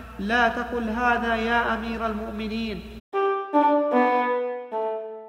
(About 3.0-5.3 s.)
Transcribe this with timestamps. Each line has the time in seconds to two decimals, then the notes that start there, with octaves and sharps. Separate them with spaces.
3.14 G4
3.54 D4
3.93 B3
4.72 A3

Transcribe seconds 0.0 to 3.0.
لا تقل هذا يا أمير المؤمنين